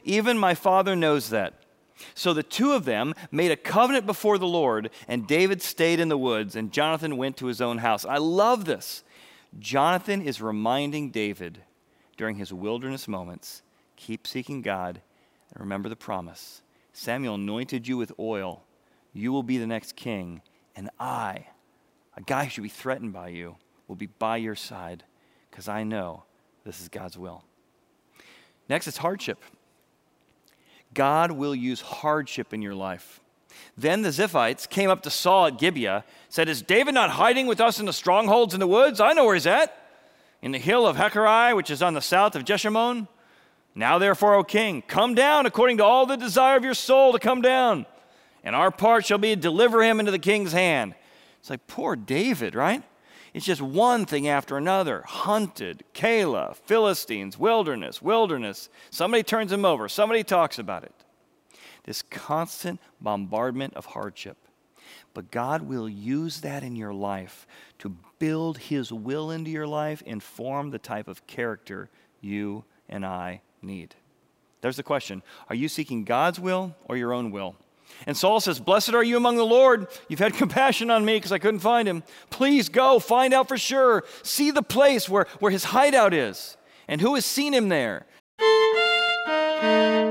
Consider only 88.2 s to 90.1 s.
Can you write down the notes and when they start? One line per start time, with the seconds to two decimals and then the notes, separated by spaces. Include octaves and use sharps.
88.40 A4 C6
88.74 F5
89.27 D#4
89.60 A3 D#4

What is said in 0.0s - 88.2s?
Even my father knows that. So the two of them made a covenant before the Lord, and David stayed in the woods, and Jonathan went to his own house. I love this. Jonathan is reminding David during his wilderness moments keep seeking God and remember the promise. Samuel anointed you with oil. You will be the next king, and I, a guy who should be threatened by you, will be by your side because I know this is God's will. Next, is hardship. God will use hardship in your life. Then the Ziphites came up to Saul at Gibeah, said, Is David not hiding with us in the strongholds in the woods? I know where he's at, in the hill of Hachilah, which is on the south of Jeshimon. Now, therefore, O king, come down according to all the desire of your soul to come down, and our part shall be to deliver him into the king's hand. It's like poor David, right? It's just one thing after another hunted, Keilah, Philistines, wilderness, wilderness. Somebody turns him over, somebody talks about it. This constant bombardment of hardship. But God will use that in your life to build His will into your life and form the type of character you and I need. There's the question Are you seeking God's will or your own will? And Saul says, Blessed are you among the Lord. You've had compassion on me because I couldn't find him. Please go, find out for sure. See the place where, where his hideout is and who has seen him there.